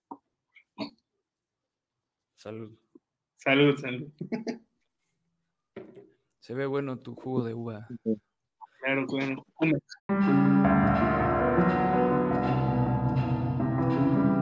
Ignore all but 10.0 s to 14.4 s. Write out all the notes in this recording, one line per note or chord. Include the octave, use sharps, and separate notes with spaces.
G3
C#3
G3
D2
A#1
A#2
A#1
B3
F#3
D3
B3
D3
C2
C2
B2
B2
F#1
F#1
F#1
C3
E3
C#3
G3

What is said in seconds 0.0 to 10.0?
Salud. Salud, salud. Se ve bueno tu jugo de uva. Claro, claro.